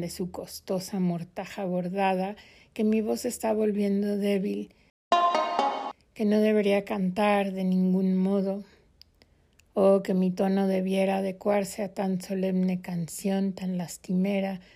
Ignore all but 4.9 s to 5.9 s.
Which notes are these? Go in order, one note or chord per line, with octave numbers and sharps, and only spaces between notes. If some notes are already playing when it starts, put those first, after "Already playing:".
F4
D#4
C#4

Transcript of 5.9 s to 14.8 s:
que no debería cantar de ningún modo, o que mi tono debiera adecuarse a tan solemne canción, tan lastimera,